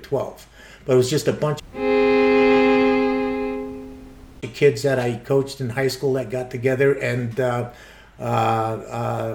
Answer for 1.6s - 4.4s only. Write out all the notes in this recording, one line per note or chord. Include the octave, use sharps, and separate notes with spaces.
C4 G#4